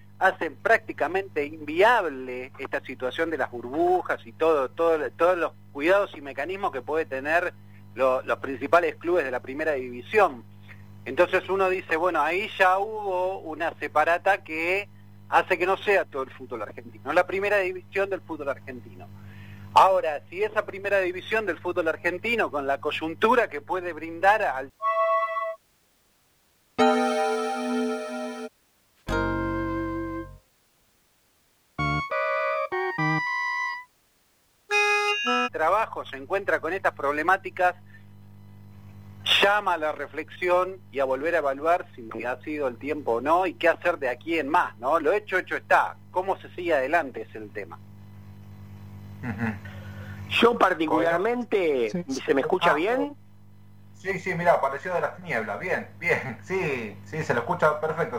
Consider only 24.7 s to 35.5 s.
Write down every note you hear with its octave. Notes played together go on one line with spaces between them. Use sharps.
E5 C#6
B3 A4 D#5 G5 E6 F6
F#1 G#3 E4 G#4 A#4 C5
D2 F5 C#6
B4 C#5 D#5 D6
F#4 G5 A#5 C#6
D#3 G5 B5 D6
C6
G#4 D#6 F6 G#6 D#7
F7
B3 E6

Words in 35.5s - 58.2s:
trabajo, se encuentra con estas problemáticas, llama a la reflexión y a volver a evaluar si ha sido el tiempo o no y qué hacer de aquí en más, ¿no? Lo hecho, hecho está. ¿Cómo se sigue adelante es el tema? Yo particularmente, ¿se me escucha ah, bien? Sí, sí, mira, apareció de las tinieblas, bien, bien, sí, sí, se lo escucha perfecto,